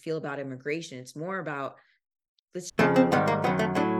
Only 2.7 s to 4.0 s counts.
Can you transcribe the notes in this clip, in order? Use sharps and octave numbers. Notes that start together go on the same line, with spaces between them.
F2 C#3 F3 A3
C4
G#2 D#3 G3 B3
A#3
F#2 D#3 F#3 B3
A3
A2 F#3 D4